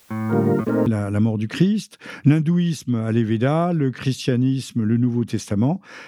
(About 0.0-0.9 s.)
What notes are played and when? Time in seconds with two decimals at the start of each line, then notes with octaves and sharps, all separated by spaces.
0.11 A2
0.29 D3 G3 A#3 F4 A#4
0.59 A2
0.67 A#2 A3 C4 D#4 A#4